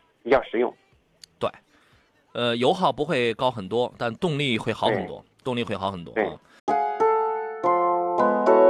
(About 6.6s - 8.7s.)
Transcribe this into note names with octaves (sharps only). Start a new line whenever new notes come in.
G#4 F5 F#5
A4
F3 C6
G#3 B3
E4 F#4 A4 C#5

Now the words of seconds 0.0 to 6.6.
比较实用。对呃，油耗不会高很多，但动力会好很多，动力会好很多对啊。